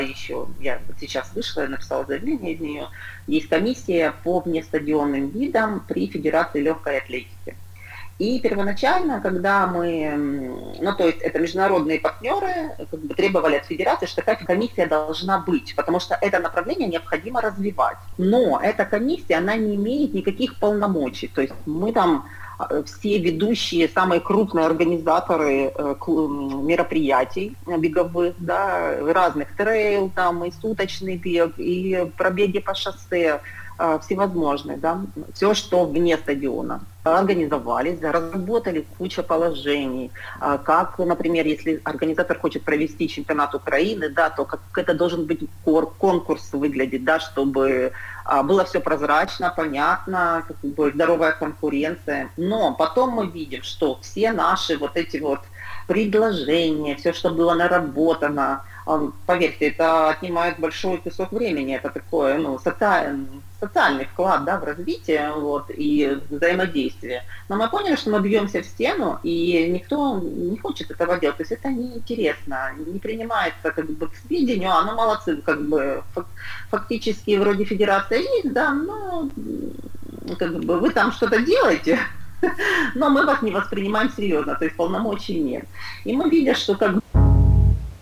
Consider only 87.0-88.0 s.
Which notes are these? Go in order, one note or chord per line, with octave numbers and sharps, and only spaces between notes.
A#1 F#2 C#3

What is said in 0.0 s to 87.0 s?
еще, я сейчас вышла, я написала заявление из нее, есть комиссия по внестадионным видам при Федерации легкой атлетики. И первоначально, когда мы, ну то есть это международные партнеры как бы, требовали от федерации, что такая комиссия должна быть, потому что это направление необходимо развивать. Но эта комиссия, она не имеет никаких полномочий. То есть мы там э, все ведущие, самые крупные организаторы э, мероприятий беговых, да, разных трейл, там и суточный бег, и пробеги по шоссе, всевозможные, да, все, что вне стадиона организовались, разработали кучу положений, а, как, например, если организатор хочет провести чемпионат Украины, да, то как это должен быть конкурс выглядеть, да, чтобы а, было все прозрачно, понятно, как бы здоровая конкуренция. Но потом мы видим, что все наши вот эти вот предложения, все, что было наработано, поверьте, это отнимает большой кусок времени, это такое, ну, социальный, социальный вклад, да, в развитие, вот, и взаимодействие. Но мы поняли, что мы бьемся в стену, и никто не хочет этого делать, то есть это неинтересно, не принимается как бы к сведению, а ну молодцы, как бы фактически вроде федерация есть, да, но как бы вы там что-то делаете, но мы вас не воспринимаем серьезно, то есть полномочий нет. И мы видим, что как